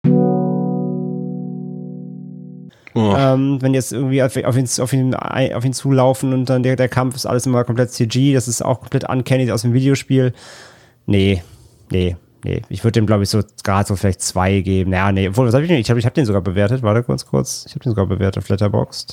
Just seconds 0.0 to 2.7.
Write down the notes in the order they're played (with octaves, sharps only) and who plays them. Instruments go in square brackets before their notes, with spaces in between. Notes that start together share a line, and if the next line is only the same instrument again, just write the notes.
[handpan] D3 F#3 B3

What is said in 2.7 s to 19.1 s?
Oh. Ähm, wenn die jetzt irgendwie auf, auf, ihn, auf, ihn, auf ihn zulaufen und dann der, der Kampf ist alles immer komplett CG, das ist auch komplett uncanny aus dem Videospiel. Nee, nee, nee. Ich würde dem, glaube ich, so gerade so vielleicht zwei geben. Naja, nee. Obwohl, was habe ich denn? Ich habe ich hab den sogar bewertet. Warte kurz, kurz. Ich habe den sogar bewertet auf Letterboxd.